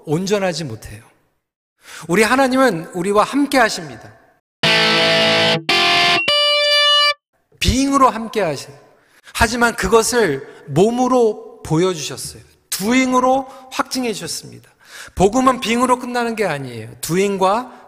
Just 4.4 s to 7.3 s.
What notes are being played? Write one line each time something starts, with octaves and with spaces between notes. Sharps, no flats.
E3 A3
F4 G4
D5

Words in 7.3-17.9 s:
비잉으로 함께 하세요. 하지만 그것을 몸으로 보여주셨어요. 두잉으로 확증해 주셨습니다. 복음은 빙으로 끝나는 게 아니에요. 두잉과